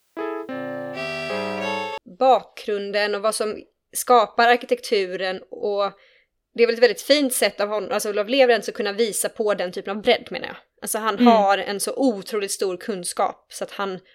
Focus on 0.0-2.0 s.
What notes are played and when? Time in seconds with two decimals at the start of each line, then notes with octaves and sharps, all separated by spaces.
0.17 E4 G#4 A4
0.49 A#2 D3 C4 D5
0.95 E2 D#3 B3 G4 E5
1.30 G#2 G3 G#4 C5
1.59 A4 C#5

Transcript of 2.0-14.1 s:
bakgrunden och vad som skapar arkitekturen och det är väl ett väldigt fint sätt av honom, alltså Olof Leverentz att kunna visa på den typen av bredd menar jag. Alltså han Mm. har en så otroligt stor kunskap så att han